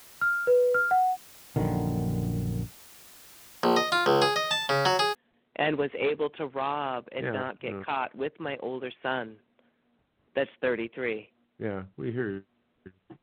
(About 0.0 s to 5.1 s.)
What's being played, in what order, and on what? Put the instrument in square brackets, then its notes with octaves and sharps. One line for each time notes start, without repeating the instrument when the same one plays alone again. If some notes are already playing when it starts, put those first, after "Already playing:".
[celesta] F6
B4
F6
F#5
[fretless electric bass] A#1 F#2 D3 D#3
[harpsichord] A#1
D#5
F4
C#2
G#4
D#5
A5
C#3
F#3
G#4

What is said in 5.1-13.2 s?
and was able to rob and Yeah, not get yeah. caught with my older son that's 33. Yeah, we hear you.